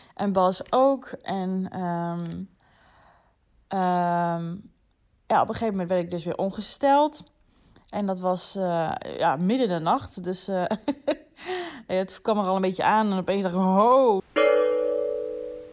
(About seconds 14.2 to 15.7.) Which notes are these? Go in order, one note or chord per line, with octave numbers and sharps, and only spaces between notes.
D#4 A4 B4 C#5 D5 D6